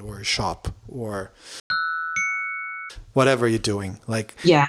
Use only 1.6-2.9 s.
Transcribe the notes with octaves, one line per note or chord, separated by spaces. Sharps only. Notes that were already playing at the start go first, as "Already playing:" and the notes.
E6 F#6
C#7